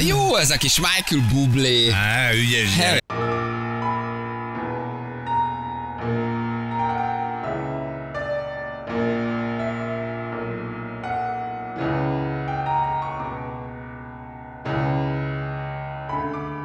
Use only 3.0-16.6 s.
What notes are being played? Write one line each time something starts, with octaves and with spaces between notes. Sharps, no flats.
A#1 A#2 D6
E6
D6
B5
E1 E2 B2
A#5
A#1 A#2
A#5
G5
F#5
G5
C#2 C#3 E3 E5
D5
A#1 A#2
E5
B1 A#2
F#5
C#2 C#3 E3
G5
A#5
A#5
C#6
C#2 B2 D6
C#2 C#3 E3
D2 D3 B5
D6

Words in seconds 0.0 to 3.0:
Jó, ez a kis Michael Bublé. Á, ügyes gyerek.